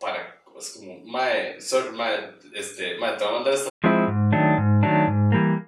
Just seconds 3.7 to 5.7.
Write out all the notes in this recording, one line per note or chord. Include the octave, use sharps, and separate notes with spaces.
F3 G#3 C4 E4
G#2
D#3 F#3 A3 D4
G#2
D#3 F#3 A3 D4
G#2
E3 G3 A#3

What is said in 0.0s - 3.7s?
para, pues como, mae, sorry, mae, este, mae, te voy a mandar esta